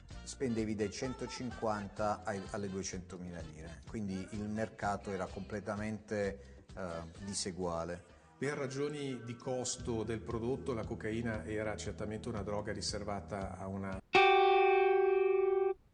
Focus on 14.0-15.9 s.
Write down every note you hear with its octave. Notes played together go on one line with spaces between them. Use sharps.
F#4 G4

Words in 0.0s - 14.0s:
spendevi dai 150 ai, alle 200 mila lire. Quindi il mercato era completamente eh, diseguale. Per ragioni di costo del prodotto la cocaina era certamente una droga riservata a una